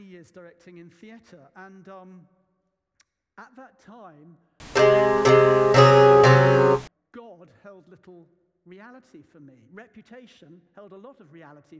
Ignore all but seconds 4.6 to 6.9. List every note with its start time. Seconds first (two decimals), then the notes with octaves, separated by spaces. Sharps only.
4.76 C3 F3 G#3
5.25 C3 F3 G#3
5.74 C3 F#3 C#4 G#4
6.24 C3 F#3 C#4 G#4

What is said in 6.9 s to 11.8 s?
God held little reality for me. Reputation held a lot of reality